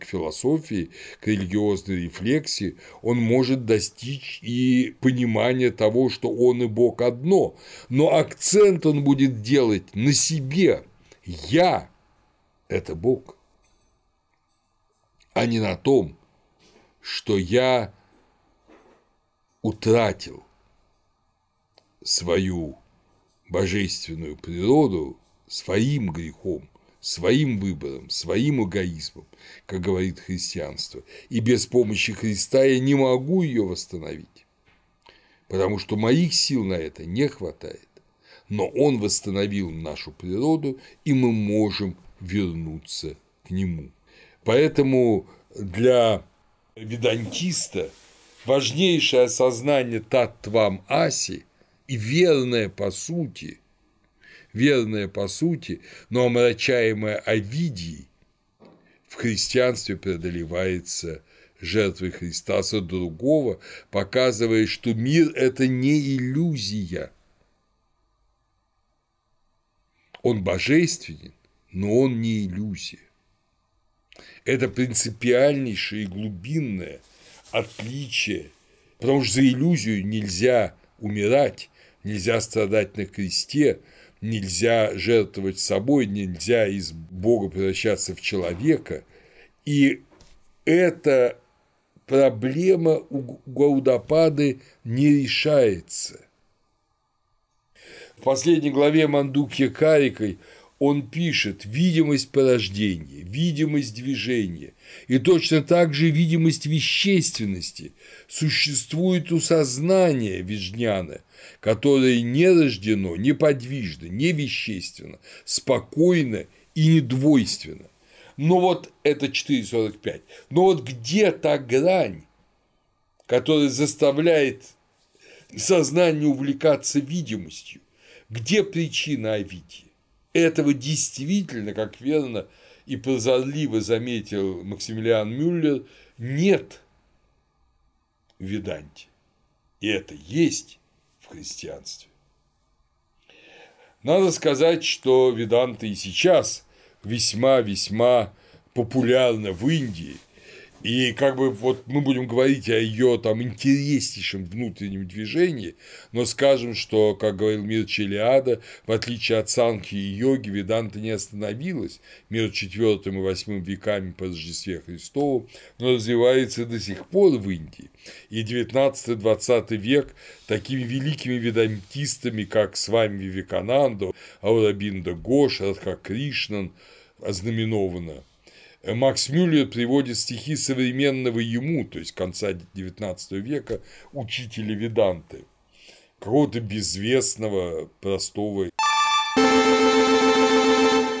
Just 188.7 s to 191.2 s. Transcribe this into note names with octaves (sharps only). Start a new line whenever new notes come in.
A5 D6
C4 A4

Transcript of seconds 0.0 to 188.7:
к философии, к религиозной рефлексии, он может достичь и понимания того, что он и Бог одно, но акцент он будет делать на себе. Я– это Бог, а не на том, что я утратил свою божественную природу своим грехом, своим выбором, своим эгоизмом, как говорит христианство, и без помощи Христа я не могу ее восстановить, потому что моих сил на это не хватает. Но Он восстановил нашу природу, и мы можем вернуться к Нему. Поэтому для ведантиста важнейшее осознание таттвам аси и верное по сути, верное по сути, но омрачаемое Овидией, в христианстве преодолевается жертвой Христа со другого, показывая, что мир– это не иллюзия. Он божественен, но он не иллюзия. Это принципиальнейшее и глубинное отличие, потому что за иллюзию нельзя умирать, нельзя страдать на кресте, нельзя жертвовать собой, нельзя из Бога превращаться в человека. И эта проблема у Гаудапады не решается. В последней главе Мандукья Карикой он пишет видимость порождения, видимость движения, и точно так же видимость вещественности существует у сознания Вижняна, которое не рождено, неподвижно, не вещественно, спокойно и недвойственно. Но вот это 4,45. Но вот где та грань, которая заставляет сознание увлекаться видимостью? Где причина Овидия? Этого действительно, как верно и прозорливо заметил Максимилиан Мюллер, нет в Веданте. И это есть в христианстве. Надо сказать, что Веданта и сейчас весьма-весьма популярна в Индии– и как бы вот мы будем говорить о ее там интереснейшем внутреннем движении, но скажем, что, как говорил Мир Челиада, в отличие от Санхи и йоги, Веданта не остановилась между четвертым и восьмым веками по Рождестве Христову, но развивается до сих пор в Индии. И 19-20 век такими великими ведантистами, как с вами Вивекананда, Аурабинда Гош, Радха Кришнан, ознаменовано– Макс Мюллер приводит стихи современного ему, то есть конца XIX века, учителя Веданты, какого-то безвестного простого